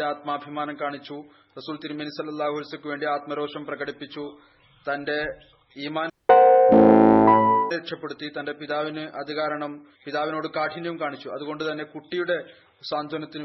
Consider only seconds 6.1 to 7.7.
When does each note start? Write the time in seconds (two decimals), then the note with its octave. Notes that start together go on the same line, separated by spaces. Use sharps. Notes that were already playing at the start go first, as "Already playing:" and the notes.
6.29 A#4 C5 F#5
6.71 A1 A2
7.27 B5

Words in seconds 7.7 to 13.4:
രക്ഷപ്പെടുത്തി തന്റെ പിതാവിന് അത് കാരണം പിതാവിനോട് കാഠിന്യം കാണിച്ചു. അതുകൊണ്ട് തന്നെ കുട്ടിയുടെ സാന്ത്വനത്തിനു